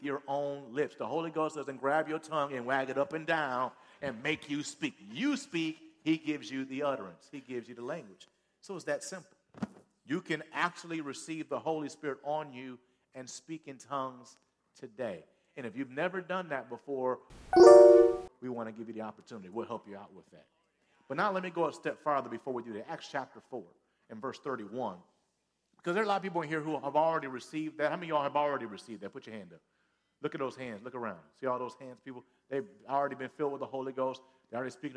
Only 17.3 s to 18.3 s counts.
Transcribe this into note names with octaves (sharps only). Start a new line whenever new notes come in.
F4 F#4 A#4 D5 F#5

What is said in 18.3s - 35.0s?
we want to give you the opportunity. We'll help you out with that. But now let me go a step farther before we do that. Acts chapter 4 and verse 31. Because there are a lot of people in here who have already received that. How many of y'all have already received that? Put your hand up. Look at those hands. Look around. See all those hands, people? They've already been filled with the Holy Ghost. They're already speaking